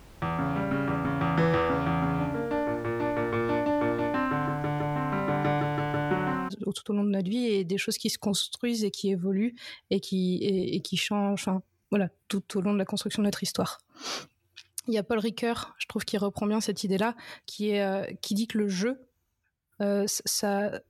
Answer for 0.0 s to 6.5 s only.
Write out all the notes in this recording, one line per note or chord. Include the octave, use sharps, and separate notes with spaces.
E2
C#3
G3
C#3
E2
C#3
E2
E3
E2
C#3
E2
C#3
D4
A#3
D4
A#2
A#2
D4
A#2
A#2
D4
D4
A#2
D4
C4
D3
D3
D3
D3
C4
G3
D3
D3
D3
D3
D3
F#3
C4